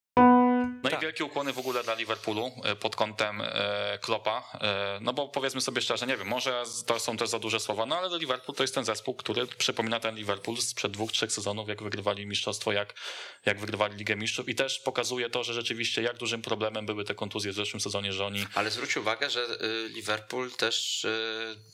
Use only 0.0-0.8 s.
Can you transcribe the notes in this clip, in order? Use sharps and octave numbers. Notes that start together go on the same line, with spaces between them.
B3